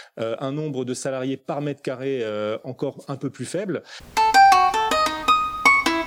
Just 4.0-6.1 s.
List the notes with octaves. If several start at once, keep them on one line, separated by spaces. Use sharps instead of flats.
A4
G5
F#4
A4
D#5
D#4
D#6
C#6
E4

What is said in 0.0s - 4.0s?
euh, un nombre de salariés par mètre carré euh, encore un peu plus faible,